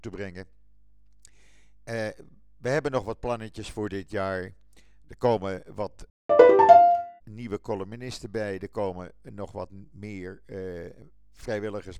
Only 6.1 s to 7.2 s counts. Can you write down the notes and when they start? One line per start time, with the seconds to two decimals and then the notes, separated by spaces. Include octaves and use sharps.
6.29 D5
6.39 B4
6.49 G4
6.59 A5
6.69 F5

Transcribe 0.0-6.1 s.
te brengen. we hebben nog wat plannetjes voor dit jaar. Er komen wat